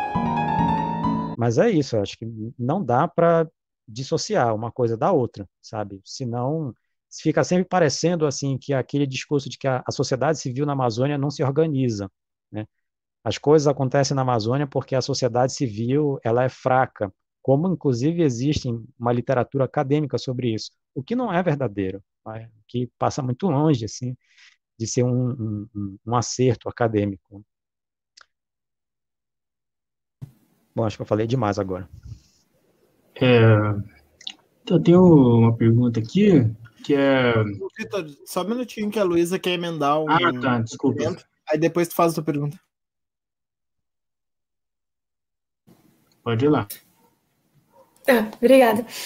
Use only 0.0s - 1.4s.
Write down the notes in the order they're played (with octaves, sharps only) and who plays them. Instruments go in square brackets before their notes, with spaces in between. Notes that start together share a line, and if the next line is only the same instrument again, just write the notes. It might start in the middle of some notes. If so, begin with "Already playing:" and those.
Already playing: [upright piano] G5 G#5
[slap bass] D#3 F#3 A#3 [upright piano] B5
[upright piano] A#5
G#5
A5
[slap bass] E3 A3 C#4 [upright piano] A#5
[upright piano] A5
A#5
[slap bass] E3 A3 C#4 [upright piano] B5